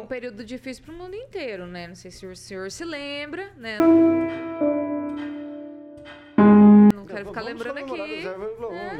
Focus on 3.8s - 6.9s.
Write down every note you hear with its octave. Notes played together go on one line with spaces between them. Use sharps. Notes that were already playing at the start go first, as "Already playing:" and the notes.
Already playing: E4
D4
G#3